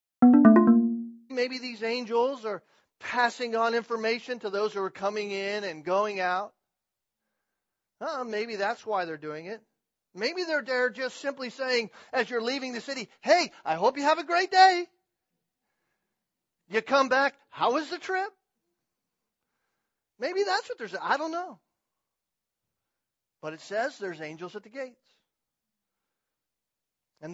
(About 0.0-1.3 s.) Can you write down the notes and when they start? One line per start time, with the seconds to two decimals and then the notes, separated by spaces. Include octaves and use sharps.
0.22 B3
0.34 D4
0.45 A3
0.56 F4
0.67 A#3